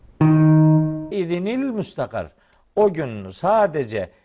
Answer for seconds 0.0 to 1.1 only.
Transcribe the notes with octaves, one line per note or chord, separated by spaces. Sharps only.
D#3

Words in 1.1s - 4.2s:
idinil müstakar. O gün sadece